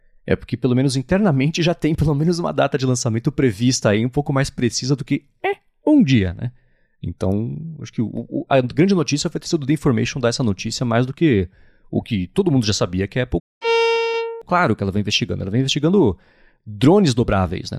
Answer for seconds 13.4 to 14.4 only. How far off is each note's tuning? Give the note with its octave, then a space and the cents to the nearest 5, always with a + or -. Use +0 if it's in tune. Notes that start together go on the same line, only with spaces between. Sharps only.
A#4 -25